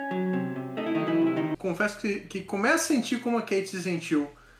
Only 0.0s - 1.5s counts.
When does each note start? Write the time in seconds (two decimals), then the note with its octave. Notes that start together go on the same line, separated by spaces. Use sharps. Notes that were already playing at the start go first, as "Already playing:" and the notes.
Already playing: C#4
0.11 F#3
0.33 C3
0.56 C3
0.77 A3 D#4
0.86 E4
0.95 D#3 F#3 D#4
1.07 E3 E4
1.22 C3
1.27 E4
1.36 D#3 D#4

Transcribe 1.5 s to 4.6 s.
confesso que, que começo a sentir como a Kate se sentiu